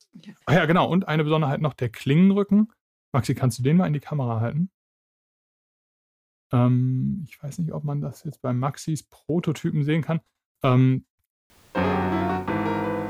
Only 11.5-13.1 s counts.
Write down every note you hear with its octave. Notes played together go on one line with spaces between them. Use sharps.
G1 F#2 D3 F#3 C5
G#4
G4
F#4
E4
F4
F#4
G#1 G#2 E3 B4
A#4
B4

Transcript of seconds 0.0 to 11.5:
Ja. Ach ja, genau. Und eine Besonderheit noch, der Klingenrücken. Maxi, kannst du den mal in die Kamera halten? Ähm, ich weiß nicht, ob man das jetzt bei Maxis Prototypen sehen kann. Ähm,